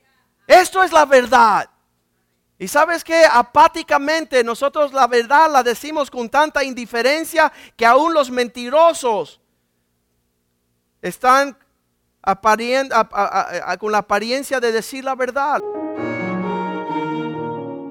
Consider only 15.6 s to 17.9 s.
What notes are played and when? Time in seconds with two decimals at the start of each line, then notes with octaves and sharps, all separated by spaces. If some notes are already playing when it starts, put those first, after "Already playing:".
Already playing: G#4
15.74 D#4
15.97 A#2 C#5
16.20 F#3
16.42 G#4 A#4
16.66 D#4
16.89 D#3 A#4
17.12 A#3
17.33 A#2
17.57 C#4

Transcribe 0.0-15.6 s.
Esto es la verdad. Y sabes que apáticamente nosotros la verdad la decimos con tanta indiferencia que aún los mentirosos están con la apariencia de decir la verdad.